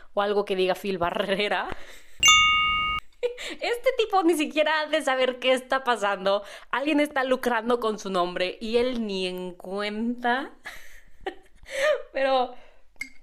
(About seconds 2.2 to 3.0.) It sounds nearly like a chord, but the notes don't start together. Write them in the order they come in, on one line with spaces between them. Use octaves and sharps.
F7 C#7 D#6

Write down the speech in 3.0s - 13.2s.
Este tipo ni siquiera ha de saber qué está pasando. Alguien está lucrando con su nombre y él ni en cuenta. Pero